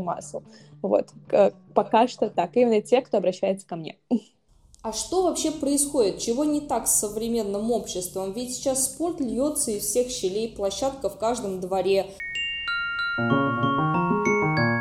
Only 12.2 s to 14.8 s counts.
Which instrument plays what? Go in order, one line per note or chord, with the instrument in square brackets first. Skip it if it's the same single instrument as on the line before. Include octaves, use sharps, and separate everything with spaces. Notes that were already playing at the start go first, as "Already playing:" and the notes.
Already playing: [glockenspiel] A#6 C#7
F7
F6
F6
[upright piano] A#2
[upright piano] C#3 [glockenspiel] C#6
[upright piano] A#2
A#2
[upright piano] C#3 [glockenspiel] C#6
[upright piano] D#3
[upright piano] F3 [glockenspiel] A#5
[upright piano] G#3
[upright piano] G#3 [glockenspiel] C#7
[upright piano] D#3
[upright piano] A#2 [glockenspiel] G#6